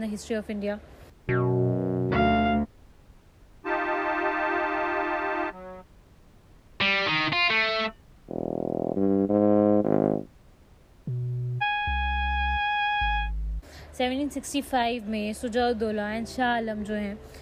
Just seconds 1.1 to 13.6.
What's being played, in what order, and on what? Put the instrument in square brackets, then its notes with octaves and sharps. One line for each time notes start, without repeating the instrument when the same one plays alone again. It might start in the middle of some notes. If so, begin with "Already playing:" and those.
[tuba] F#2 [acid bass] B2
[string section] D2 [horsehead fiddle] F5
[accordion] D#4 F4 G4 A5
F#3
[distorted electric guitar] G3
D#3
F4
A3
[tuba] E1
G2
G#2
G#1
[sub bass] B2
[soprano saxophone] G#5
[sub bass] C2
G#1